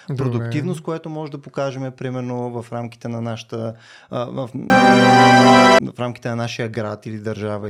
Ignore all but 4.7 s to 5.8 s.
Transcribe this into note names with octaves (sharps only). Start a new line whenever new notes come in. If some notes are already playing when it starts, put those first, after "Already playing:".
Already playing: B2 G3 C4 G5
B5
E5